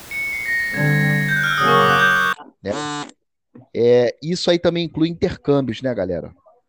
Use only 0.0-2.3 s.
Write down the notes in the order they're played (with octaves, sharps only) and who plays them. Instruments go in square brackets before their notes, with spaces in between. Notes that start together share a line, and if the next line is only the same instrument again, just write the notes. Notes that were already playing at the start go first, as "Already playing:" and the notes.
[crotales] C#7
C7
A#6
A6
[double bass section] D3 G3 C4 [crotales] G#6
[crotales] G6
F#6
F6
E6
[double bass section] C#3 F#3 A#3 C#4 [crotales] D#6
[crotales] C#6
D6
F#6
G6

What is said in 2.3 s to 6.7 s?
Né? É, isso aí também inclui intercâmbios, né, galera?